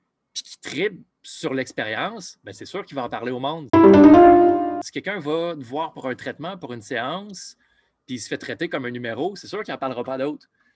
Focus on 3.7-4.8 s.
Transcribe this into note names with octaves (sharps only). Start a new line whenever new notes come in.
E4
G3
D4
D#4
F4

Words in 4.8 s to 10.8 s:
Si quelqu'un va te voir pour un traitement, pour une séance, puis il se fait traiter comme un numéro, c'est sûr qu'il n'en parlera pas d'autres.